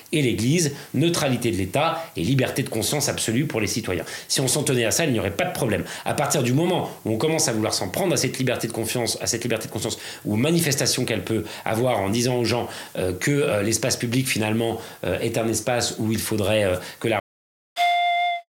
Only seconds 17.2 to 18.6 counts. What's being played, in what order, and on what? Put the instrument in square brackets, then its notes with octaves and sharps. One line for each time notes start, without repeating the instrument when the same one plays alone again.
[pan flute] F5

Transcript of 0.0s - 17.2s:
et l'Église, neutralité de l'État et liberté de conscience absolue pour les citoyens. Si on s'en tenait à ça, il n'y aurait pas de problème. À partir du moment où on commence à vouloir s'en prendre à cette liberté de confiance, à cette liberté de conscience ou manifestation qu'elle peut avoir en disant aux gens euh, que euh, l'espace public finalement euh, est un espace où il faudrait que la